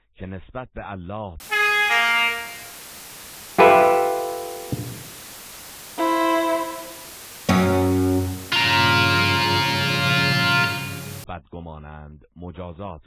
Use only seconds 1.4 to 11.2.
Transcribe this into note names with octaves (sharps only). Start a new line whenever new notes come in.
G#4
A#3
F4 G4 A4 B4 E5
E4 C5
F#2 C#4
G2 C#3 F3 F4 A#5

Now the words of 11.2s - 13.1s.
بدگمانند مجازات